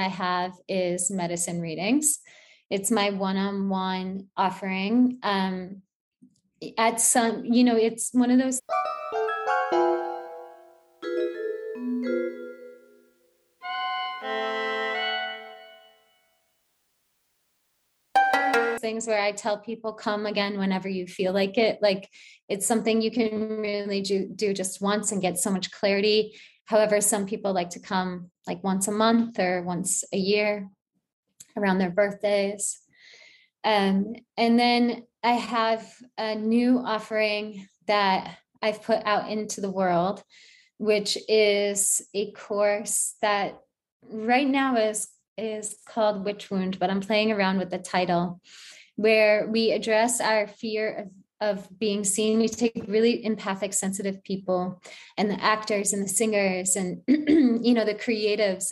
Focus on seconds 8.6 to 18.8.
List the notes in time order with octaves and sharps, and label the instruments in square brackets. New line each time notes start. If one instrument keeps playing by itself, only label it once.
[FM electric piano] D#5 E5 F#5 D6
D#5 E6
A4 F5 G5
E6 G#6
C5 F#5 G#5 C#6 F6 G6
F4 B4 E5 F5 G5 G#5
[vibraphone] E4 F4 G#4 B4
G#4 D#5
A4
B3
F4 G#4 B4 C5
[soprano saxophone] F#5 [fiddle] C6
[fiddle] A3 E5 [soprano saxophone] C4
[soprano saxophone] F#5
[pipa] G5
C#4
A#3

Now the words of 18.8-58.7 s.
things where I tell people come again whenever you feel like it. Like it's something you can really do, do just once and get so much clarity However, some people like to come like once a month or once a year around their birthdays. Um, and then I have a new offering that I've put out into the world, which is a course that right now is is called Witch Wound, but I'm playing around with the title, where we address our fear of of being seen. We take really empathic, sensitive people and the actors and the singers and, you know, the creatives